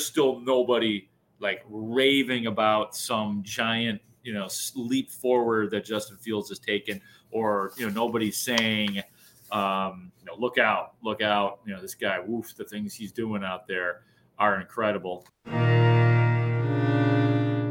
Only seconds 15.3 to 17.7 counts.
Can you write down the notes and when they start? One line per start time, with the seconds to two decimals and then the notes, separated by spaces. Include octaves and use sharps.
15.48 A#2 D#3 A#3
16.58 A#2 C#3 D4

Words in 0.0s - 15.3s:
still nobody like raving about some giant you know leap forward that Justin Fields has taken, or you know nobody's saying, um, you know, look out, look out, you know this guy, woof, the things he's doing out there are incredible,